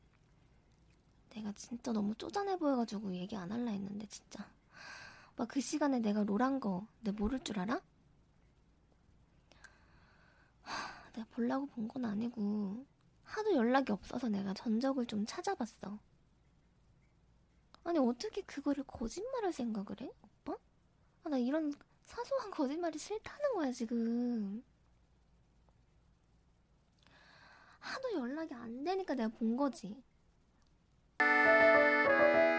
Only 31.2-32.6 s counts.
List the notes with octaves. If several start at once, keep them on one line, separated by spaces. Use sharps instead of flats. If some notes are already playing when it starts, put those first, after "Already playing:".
Already playing: B3 D4 A4 F#5
E5
E5
D5
B3 E4 G#4 C#5
D5
E5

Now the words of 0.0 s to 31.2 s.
내가 진짜 너무 쪼잔해 보여가지고 얘기 안 할라 했는데 진짜 막 그 시간에 내가 롤한 거 내 모를 줄 알아? 하, 내가 보려고 본 건 아니고 하도 연락이 없어서 내가 전적을 좀 찾아봤어 아니 어떻게 그거를 거짓말할 생각을 해? 오빠? 아, 나 이런 사소한 거짓말이 싫다는 거야 지금 하도 연락이 안 되니까 내가 본 거지